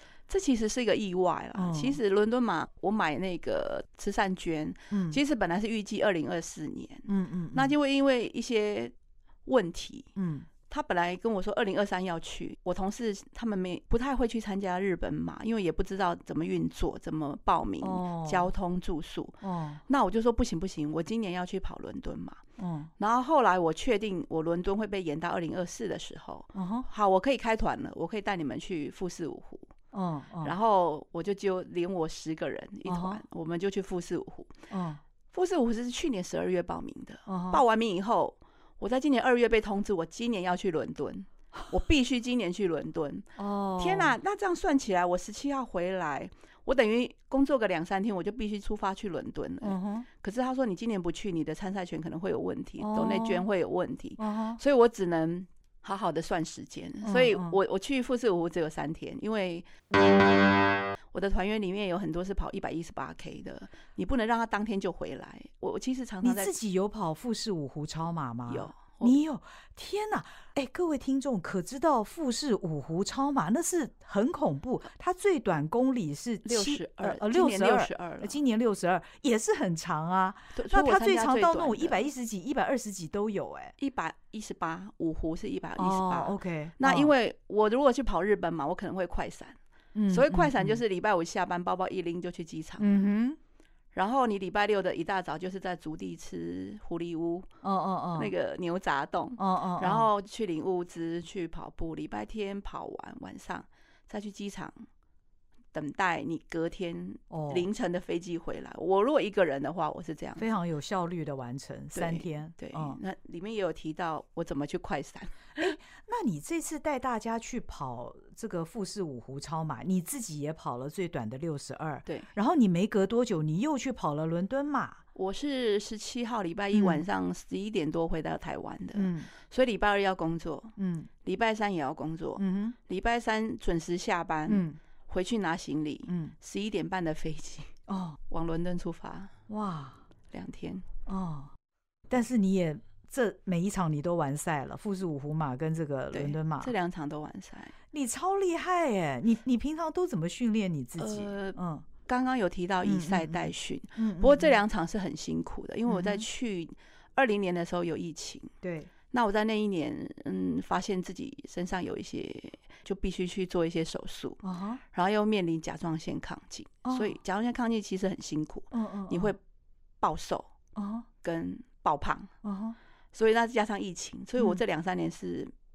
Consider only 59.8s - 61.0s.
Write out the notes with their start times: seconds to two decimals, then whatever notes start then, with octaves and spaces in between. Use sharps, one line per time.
59.94 G2 G3
60.20 G2